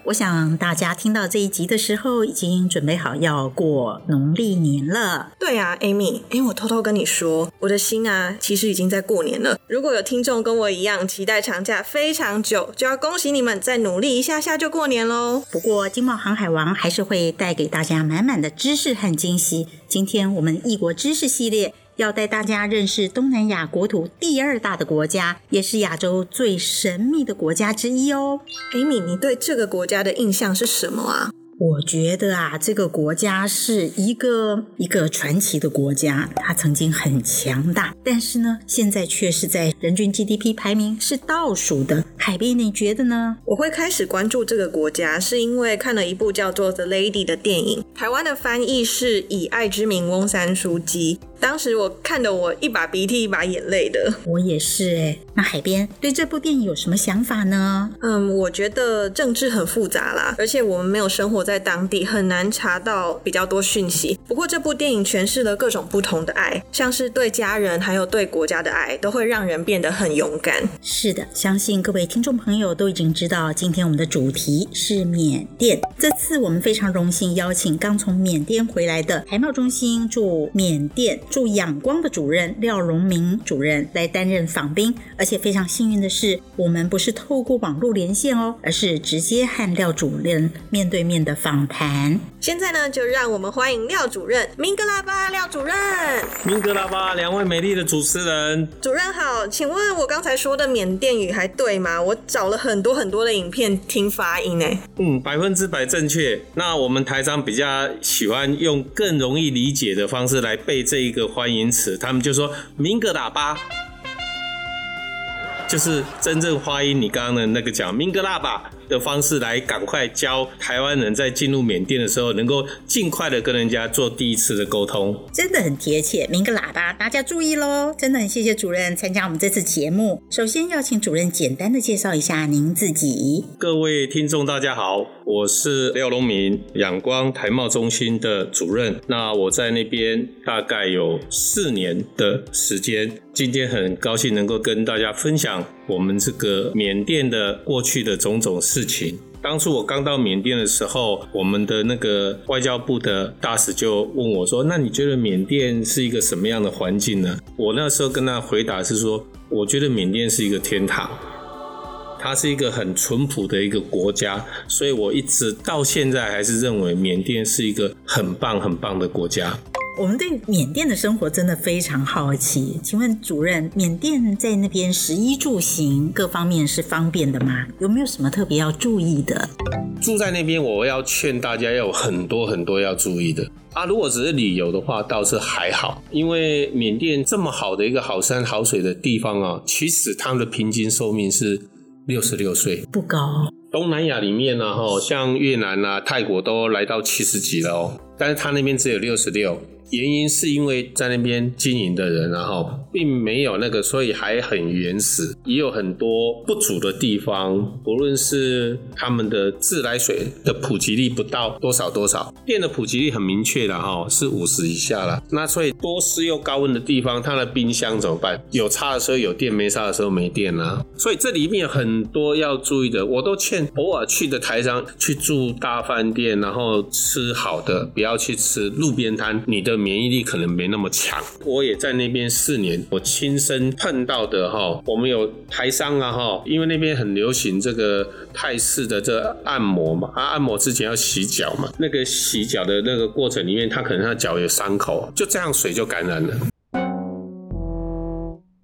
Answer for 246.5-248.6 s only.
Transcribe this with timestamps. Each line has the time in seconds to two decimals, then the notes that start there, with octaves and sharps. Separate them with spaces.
246.74 F#2 F#3 C4 F#5
247.51 F1 E3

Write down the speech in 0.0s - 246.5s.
我想大家听到这一集的时候，已经准备好要过农历年了。对啊，Amy，哎，我偷偷跟你说，我的心啊，其实已经在过年了。如果有听众跟我一样期待长假非常久，就要恭喜你们在。努力一下下就过年喽。不过，经贸航海王还是会带给大家满满的知识和惊喜。今天我们异国知识系列要带大家认识东南亚国土第二大的国家，也是亚洲最神秘的国家之一哦。Amy，你对这个国家的印象是什么啊？我觉得啊，这个国家是一个一个传奇的国家。它曾经很强大，但是呢，现在却是在人均 GDP 排名是倒数的。海边，你觉得呢？我会开始关注这个国家，是因为看了一部叫做《The Lady》的电影，台湾的翻译是以爱之名翁山书记。当时我看的我一把鼻涕一把眼泪的。我也是哎。那海边对这部电影有什么想法呢？嗯，我觉得政治很复杂啦，而且我们没有生活在在当地，很难查到比较多讯息。不过这部电影诠释了各种不同的爱，像是对家人还有对国家的爱，都会让人变得很勇敢。是的，相信各位听众朋友都已经知道，今天我们的主题是缅甸。这次我们非常荣幸邀请刚从缅甸回来的海贸中心驻缅甸驻仰光的主任廖荣明主任来担任访宾，而且非常幸运的是，我们不是透过网络连线哦，而是直接和廖主任面对面的访谈。现在呢，就让我们欢迎廖主任，明格拉巴廖主任，明格拉巴两位美丽的主持人，主任好，请问我刚才说的缅甸语还对吗？我找了很多很多的影片听发音呢。嗯，百分之百正确。那我们台商比较喜欢用更容易理解的方式来背这一个欢迎词，他们就说明格喇叭。就是真正发音，你刚刚的那个讲明格拉巴的方式来赶快教台湾人在进入缅甸的时候，能够尽快的跟人家做第一次的沟通，真的很贴切。鸣个喇叭，大家注意喽！真的很谢谢主任参加我们这次节目。首先要请主任简单的介绍一下您自己。各位听众大家好，我是廖荣明，仰光台贸中心的主任。那我在那边大概有四年的时间。今天很高兴能够跟大家分享我们这个缅甸的过去的种种事情。当初我刚到缅甸的时候，我们的那个外交部的大使就问我说：“那你觉得缅甸是一个什么样的环境呢？”我那时候跟他回答是说：“我觉得缅甸是一个天堂，它是一个很淳朴的一个国家，所以我一直到现在还是认为缅甸是一个很棒很棒的国家。”我们对缅甸的生活真的非常好奇，请问主任，缅甸在那边食衣住行各方面是方便的吗？有没有什么特别要注意的？住在那边，我要劝大家要有很多很多要注意的啊！如果只是旅游的话，倒是还好，因为缅甸这么好的一个好山好水的地方啊，其实他们的平均寿命是六十六岁，不高。东南亚里面呢，哈，像越南啊、泰国都来到七十几了哦，但是他那边只有六十六。原因是因为在那边经营的人，然后并没有那个，所以还很原始，也有很多不足的地方。不论是他们的自来水的普及率不到多少多少，电的普及率很明确的哈，是五十以下了。那所以多湿又高温的地方，它的冰箱怎么办？有差的时候有电，没差的时候没电啊。所以这里面有很多要注意的，我都劝偶尔去的台商去住大饭店，然后吃好的，不要去吃路边摊。你的免疫力可能没那么强。我也在那边四年，我亲身碰到的哈，我们有台商啊哈，因为那边很流行这个泰式的这个按摩嘛，啊，按摩之前要洗脚嘛，那个洗脚的那个过程里面，他可能他脚有伤口，就这样水就感染了，